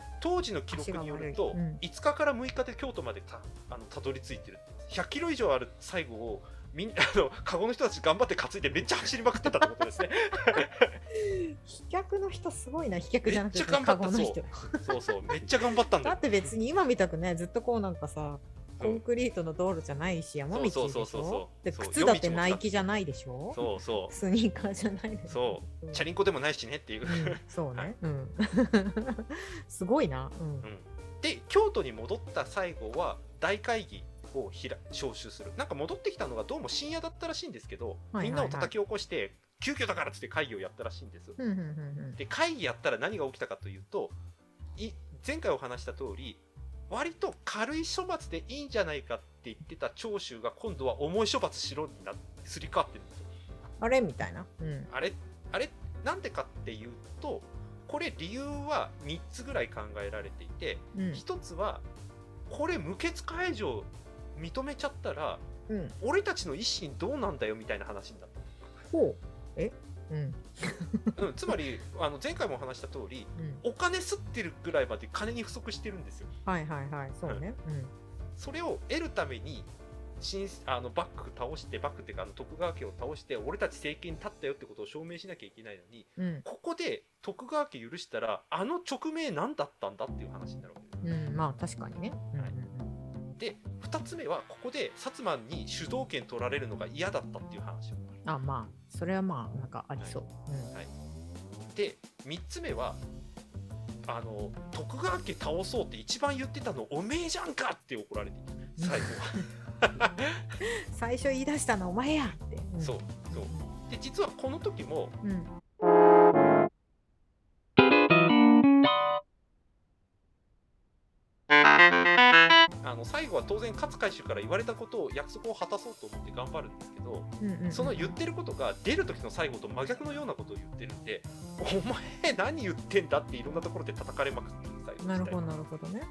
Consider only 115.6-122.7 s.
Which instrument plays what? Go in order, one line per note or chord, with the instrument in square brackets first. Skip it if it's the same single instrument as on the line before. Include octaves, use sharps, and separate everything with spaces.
[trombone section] F3 D#4 E4 G#4
A2 D#3 G#3 C#4 E4 F4
[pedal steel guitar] C4 G4 G#4 B4 F5
D4 F4 G#4 B4 C5
E3 F#3 F4 D#5 E5
A#3 D4 F#5 B5
C#4
D5 F#5 B5 C6 D#6
[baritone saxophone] D3
D2
F3
F2
F3
B3
E3
E4